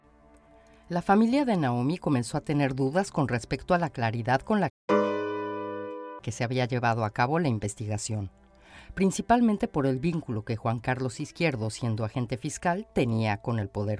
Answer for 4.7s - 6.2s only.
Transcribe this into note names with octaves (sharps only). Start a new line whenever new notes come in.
G#2 B4 D5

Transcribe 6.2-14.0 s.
que se había llevado a cabo la investigación, principalmente por el vínculo que Juan Carlos Izquierdo, siendo agente fiscal, tenía con el Poder